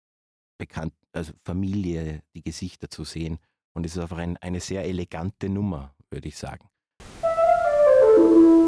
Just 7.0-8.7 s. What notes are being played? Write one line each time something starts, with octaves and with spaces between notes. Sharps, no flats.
E5
E5
F5
D5
D5
C5
A4
E4
E4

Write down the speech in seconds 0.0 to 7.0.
bekannt, also Familie, die Gesichter zu sehen. Und es ist einfach ein, eine sehr elegante Nummer, würde ich sagen.